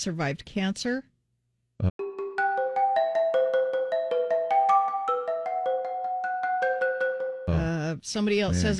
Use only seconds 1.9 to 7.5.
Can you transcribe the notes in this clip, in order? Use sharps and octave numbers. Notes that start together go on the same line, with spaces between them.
G4
G4
G5 F#6
C5
G5
E5
E5
C5
C5
C5
E5
B4
E5
G5
G5 D6
G5
B4 E6
E5
F#5
C5
F#5
F#5
F#5 F#6
F#5 F#6
C5 G6
C5 F#6
C5 F#6
C5